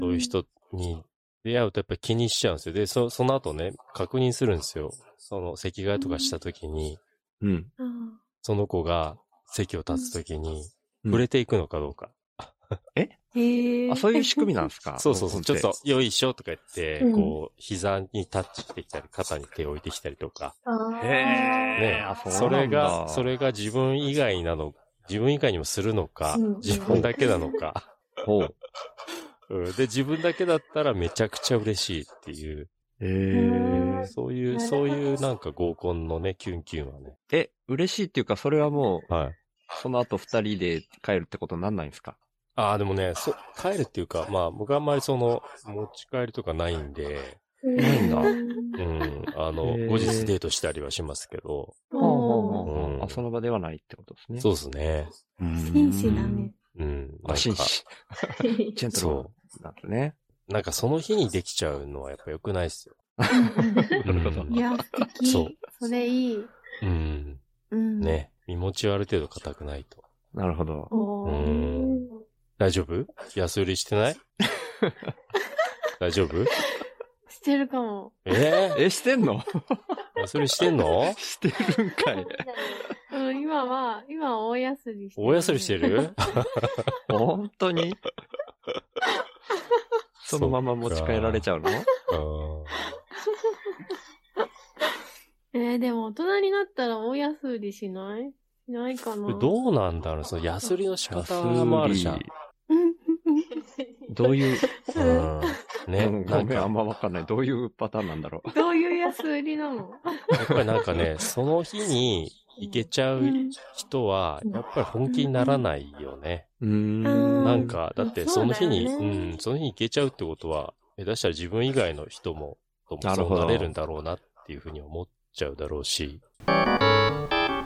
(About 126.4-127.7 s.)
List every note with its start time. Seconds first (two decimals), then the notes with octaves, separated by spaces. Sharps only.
126.48 E3 G3 C#4 G4 C#5 D5
126.66 G#3 A#3 B3 F#4 D5
126.81 G#2 C#4 A4 A#4 C#5 B5
127.09 D3
127.31 E4 G#4 D5 G5 A5
127.49 C#4 G4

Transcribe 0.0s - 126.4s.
そういう人に出会うとやっぱり気にしちゃうんですよ。で、そその後ね、確認するんですよ。その席替えとかした時に、うん。その子が席を立つ時に、うん触れていくのかどうか。へえ。あ、そういう仕組みなんですか？そうそうそう。ちょっと、よいしょとか言って、うんこう、膝にタッチしてきたり、肩に手を置いてきたりとか。へねあそうそれが、それが自分以外なの、自分以外にもするのか、うん自分だけなのか。ほう。うんで、自分だけだったらめちゃくちゃ嬉しいっていう、えー、そういう、そういうなんか合コンのね、キュンキュンはね。え、嬉しいっていうか、それはもう、はい。その後二人で帰るってことになんないんですか？ああ、でもね、そ、帰るっていうか、まあ、僕はあんまりその、持ち帰りとかないんで、ないんだうん、あの、後日デートしたりはしますけど、おうんあ、その場ではないってことですね。そうですね。紳士だね。うん。あ、紳士。ージェントルマンなんですね。なんかその日にできちゃうのはやっぱ良くないっすよ。なるほどうんいや、素敵。そうそれいい。うん。うん。。ね。身持ちはある程度硬くないと。なるほど。おうーん。大丈夫？安売りしてない？大丈夫？してるかも。ええ、してんの？ー、安売りしてんの？してるんかい。うん、今は、今は大休みしてる。大安売りしてる？本当に？そのまま持ち帰られちゃうの？うん。えー、でも大人になったら大安売りしない？しないかな。どうなんだろう？その安売りの仕方もあるじゃん。うんどうい う、うん。ね、うんなんかごめん、あん、まわかんない。どういうパターンなんだろう？どういう安売りなの？やっぱりなんかね、 その日に行けちゃう人は、やっぱり本気にならないよね。うーん。うんなんか、だってその日に、うそうん、その日に行けちゃうってことは、下手したら自分以外の人も、ともそうなるほどなれるんだろうなっていうふうに思っちゃうだろうし、